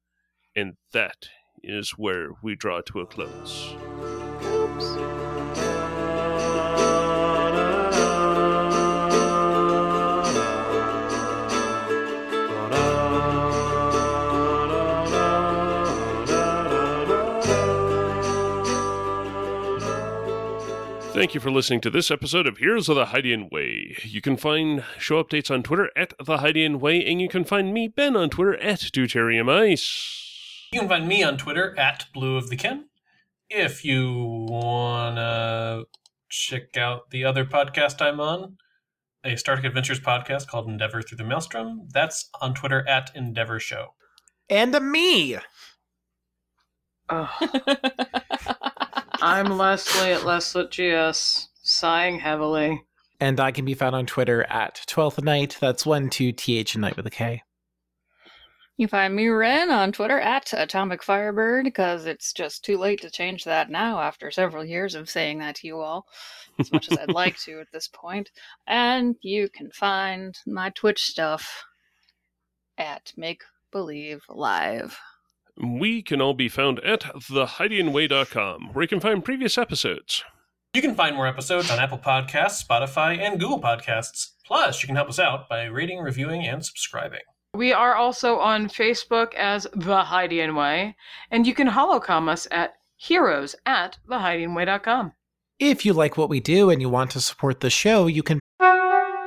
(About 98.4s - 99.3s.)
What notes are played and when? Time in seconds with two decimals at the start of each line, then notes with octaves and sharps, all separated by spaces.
98.61 F#4
98.90 G4